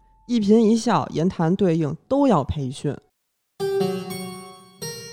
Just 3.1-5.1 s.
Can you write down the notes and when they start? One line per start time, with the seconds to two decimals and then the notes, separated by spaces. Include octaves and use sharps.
3.60 G4
3.80 F#3
4.10 C#6
4.82 A#4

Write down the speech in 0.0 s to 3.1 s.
一颦一笑、言谈对应都要培训。